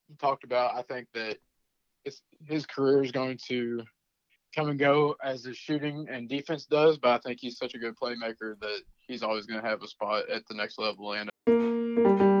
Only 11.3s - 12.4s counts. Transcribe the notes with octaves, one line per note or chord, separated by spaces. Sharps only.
A#3
A#3
G3
G3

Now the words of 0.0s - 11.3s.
talked about, I think that his, his career is going to come and go as his shooting and defense does, but I think he's such a good playmaker that he's always going to have a spot at the next level and